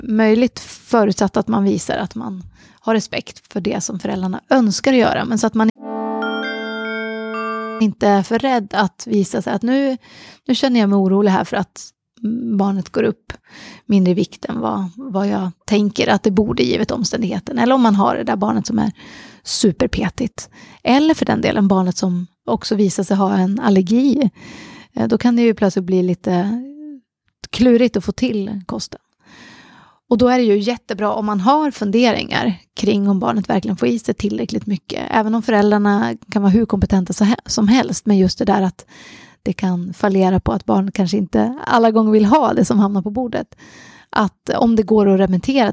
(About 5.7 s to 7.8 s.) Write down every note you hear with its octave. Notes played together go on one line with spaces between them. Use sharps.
A3 C4 D4
F6
A3 G6 C7
C#7
D6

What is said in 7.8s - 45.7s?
inte är för rädd att visa sig att nu, nu känner jag mig orolig här för att barnet går upp mindre i vikt än vad, vad jag tänker att det borde givet omständigheten. Eller om man har det där barnet som är superpetigt. Eller för den delen barnet som också visar sig ha en allergi eh, då kan det ju plötsligt bli lite klurigt att få till kosten. Och då är det ju jättebra om man har funderingar kring om barnet verkligen får i sig tillräckligt mycket. Även om föräldrarna kan vara hur kompetenta som helst, men just det där att det kan fallera på att barnet kanske inte alla gånger vill ha det som hamnar på bordet. Att om det går att remittera